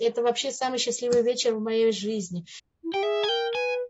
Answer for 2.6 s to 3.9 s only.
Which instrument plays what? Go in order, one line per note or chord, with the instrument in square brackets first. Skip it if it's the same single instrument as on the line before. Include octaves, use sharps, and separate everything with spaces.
[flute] E4
[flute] G4 [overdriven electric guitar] G5
[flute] G#4 [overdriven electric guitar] E5
[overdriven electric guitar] G#5
[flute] A#4 [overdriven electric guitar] G5
[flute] B4 [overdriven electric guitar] G#5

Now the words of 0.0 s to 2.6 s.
Это вообще самый счастливый вечер в моей жизни.